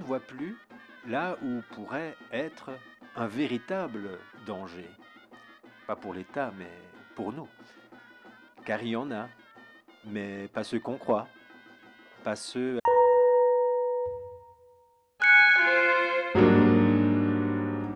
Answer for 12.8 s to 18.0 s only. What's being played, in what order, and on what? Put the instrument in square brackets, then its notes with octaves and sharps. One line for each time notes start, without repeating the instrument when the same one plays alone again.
[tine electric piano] B4 A#5
[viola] G#5 [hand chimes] F#6 C#7
[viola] F4 C5
[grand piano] G#2 F#3 G3 A#3 D4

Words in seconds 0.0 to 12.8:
ne voit plus là où pourrait être un véritable danger. Pas pour l'État, mais pour nous. Car il y en a, mais pas ceux qu'on croit, pas ceux